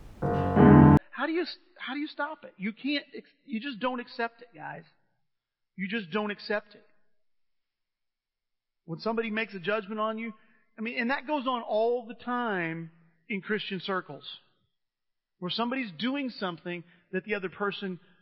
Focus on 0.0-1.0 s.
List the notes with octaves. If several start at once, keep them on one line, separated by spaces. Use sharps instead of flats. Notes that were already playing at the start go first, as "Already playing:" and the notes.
F#1
E2 D3 G#3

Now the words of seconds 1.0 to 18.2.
How do you, how do you stop it? You can't, you just don't accept it, guys. You just don't accept it. When somebody makes a judgment on you, I mean, and that goes on all the time in Christian circles. Where somebody's doing something that the other person